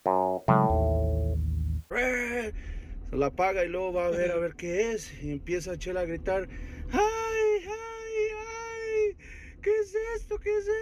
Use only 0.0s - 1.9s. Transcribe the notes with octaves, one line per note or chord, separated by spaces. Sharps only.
F#2
A2 C#3 F#3 G#3
A1 D#2